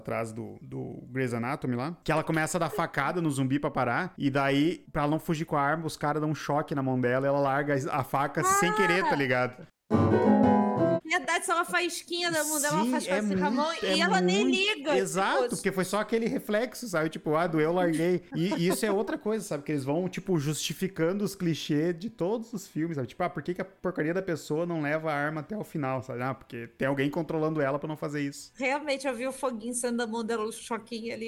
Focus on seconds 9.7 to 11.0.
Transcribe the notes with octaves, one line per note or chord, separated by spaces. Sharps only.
E2 G2 A#2 D3 G3 C#5
D#4 F#4 A4 B4
G#3 C4 C#5
G3 G#3 B3 F5 G#5
C3 F3 E4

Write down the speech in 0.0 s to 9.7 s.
atrás do, do Grey's Anatomy lá, que ela começa a dar facada no zumbi pra parar, e daí, pra ela não fugir com a arma, os caras dão um choque na mão dela e ela larga a faca sem querer, tá ligado?